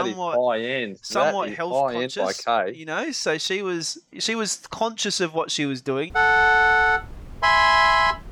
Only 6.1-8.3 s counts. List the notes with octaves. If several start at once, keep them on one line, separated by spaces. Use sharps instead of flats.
A4 F#5
E5 G#5 B5 C6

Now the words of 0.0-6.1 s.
somewhat high end. somewhat health conscious. You know, so she was she was conscious of what she was doing.